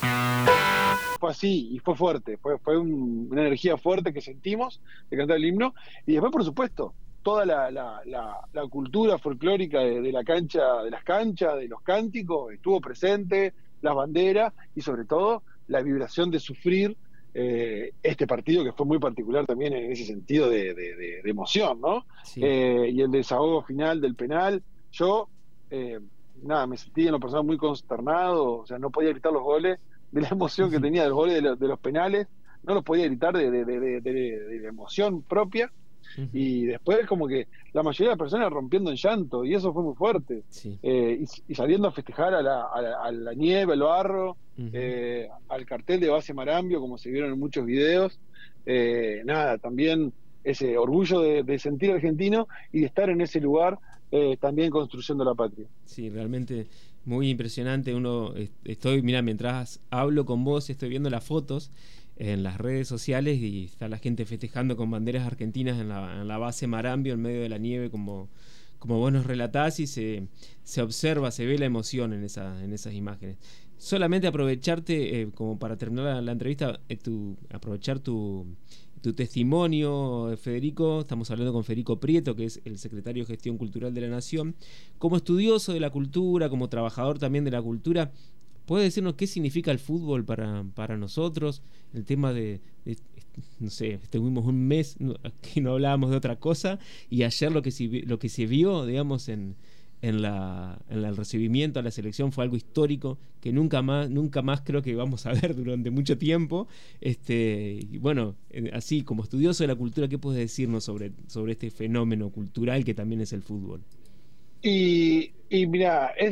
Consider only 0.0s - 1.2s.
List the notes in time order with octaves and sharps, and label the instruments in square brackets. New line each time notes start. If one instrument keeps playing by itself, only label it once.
[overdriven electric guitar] B2
[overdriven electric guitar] G3 A4 [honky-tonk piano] B4 B5 G#6